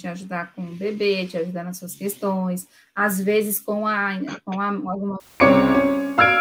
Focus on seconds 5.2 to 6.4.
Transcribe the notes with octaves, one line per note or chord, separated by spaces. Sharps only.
C2 C#3 C4 C#5 D6 C#7
C#4
F5 E6 F6 G#6 D7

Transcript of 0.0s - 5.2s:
te ajudar com o bebê, te ajudar nas suas questões, às vezes com, a, com a, alguma